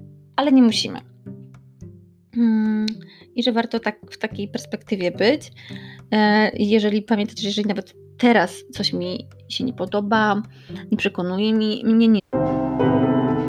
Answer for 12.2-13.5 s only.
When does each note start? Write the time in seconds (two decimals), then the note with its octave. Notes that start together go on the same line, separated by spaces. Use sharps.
12.33 C2 C3 D#3 C4 C5
12.79 C2 C3 D#3 B3 B4
13.02 A4
13.26 D#3 A4